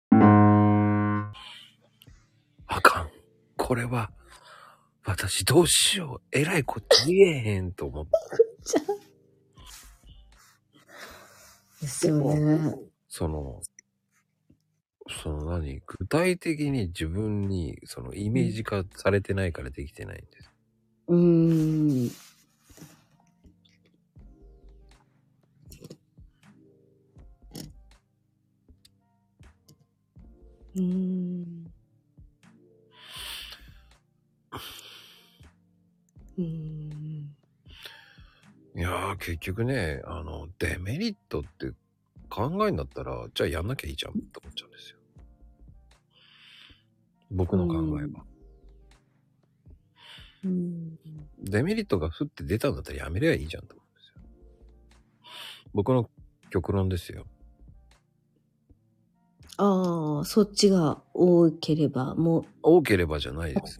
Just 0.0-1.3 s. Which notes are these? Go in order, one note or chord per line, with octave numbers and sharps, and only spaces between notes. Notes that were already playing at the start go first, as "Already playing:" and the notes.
A2
G#2